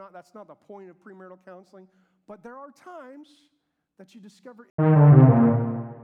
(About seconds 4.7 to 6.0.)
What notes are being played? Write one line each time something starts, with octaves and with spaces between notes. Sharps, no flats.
D#3
D3
C3
A#2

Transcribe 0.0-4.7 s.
not. That's not the point of premarital counseling. But there are times that you discover